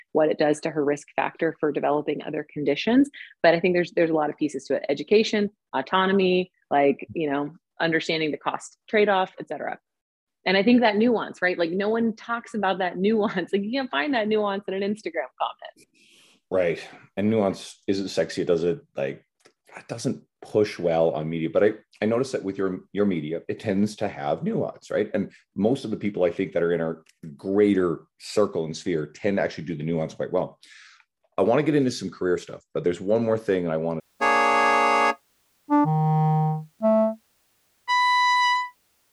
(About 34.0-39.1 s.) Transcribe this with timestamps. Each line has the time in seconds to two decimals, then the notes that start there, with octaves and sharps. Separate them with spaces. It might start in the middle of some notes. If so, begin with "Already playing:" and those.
34.21 A#3 D4 G#4 C#5
35.71 D4
35.86 D#3
36.83 A3
37.89 B5